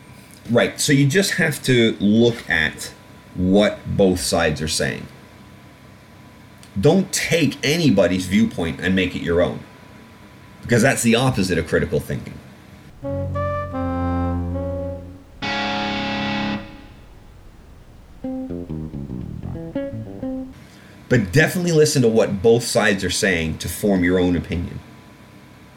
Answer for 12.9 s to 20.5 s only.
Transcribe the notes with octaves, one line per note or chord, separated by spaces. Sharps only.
F#1 C#4
D5
F2 C4
C#4
G#2 C#4
C4
F2
D#2
C#2
B1
D#1
F1
E3
C#4
A2
G2
C4